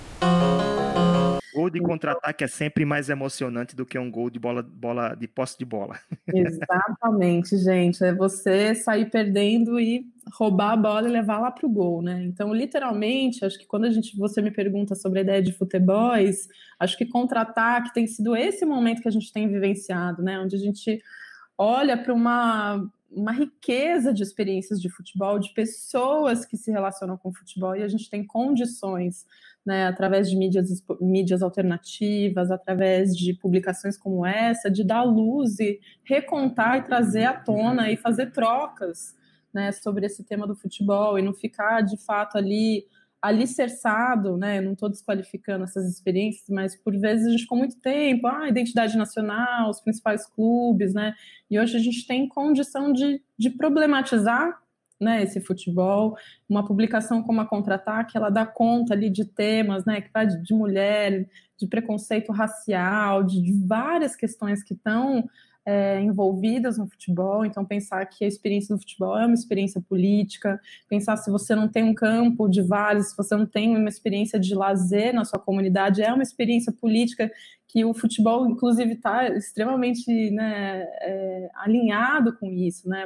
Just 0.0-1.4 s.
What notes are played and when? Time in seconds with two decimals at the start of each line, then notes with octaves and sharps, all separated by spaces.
0.22 F3 F#4
0.41 C#3
0.59 G#3
0.78 C#2
0.96 F3
1.14 C#3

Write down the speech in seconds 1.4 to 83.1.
Gol de contra-ataque é sempre mais emocionante do que um gol de bola, bola de posse de bola. Exatamente, gente. É você sair perdendo e roubar a bola e levar lá para o gol, né? Então, literalmente, acho que quando a gente você me pergunta sobre a ideia de futebols, acho que contra-ataque tem sido esse momento que a gente tem vivenciado, né? Onde a gente olha para uma uma riqueza de experiências de futebol, de pessoas que se relacionam com o futebol, e a gente tem condições, né, através de mídias, mídias alternativas, através de publicações como essa, de dar luz e recontar e trazer à tona e fazer trocas né, sobre esse tema do futebol e não ficar de fato ali alicerçado, né, não estou desqualificando essas experiências, mas por vezes a gente ficou muito tempo, ah, identidade nacional, os principais clubes, né, e hoje a gente tem condição de, de problematizar, né, esse futebol, uma publicação como a Contra-Ataque, ela dá conta ali de temas, né, que vai de, de mulher, de preconceito racial, de, de várias questões que estão é, envolvidas no futebol, então pensar que a experiência do futebol é uma experiência política, pensar se você não tem um campo de vários, se você não tem uma experiência de lazer na sua comunidade, é uma experiência política que o futebol, inclusive, está extremamente né, é, alinhado com isso, né?